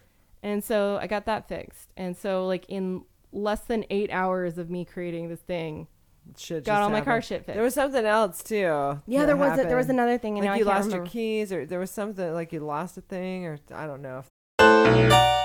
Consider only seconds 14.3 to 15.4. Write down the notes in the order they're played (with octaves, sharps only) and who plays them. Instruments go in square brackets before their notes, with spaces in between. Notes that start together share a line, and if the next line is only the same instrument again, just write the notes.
[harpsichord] A2 [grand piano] C5 A5 F#6
[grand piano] B1
[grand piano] D5 [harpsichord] F#5 A#5 D6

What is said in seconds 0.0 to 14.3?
And so I got that fixed. And so like in less than eight hours of me creating this thing, Shit got all my car shit fixed. There was something else too. yeah, there was a, there was another thing, and like you I can't lost your remember. keys, or there was something like you lost a thing, or I don't know if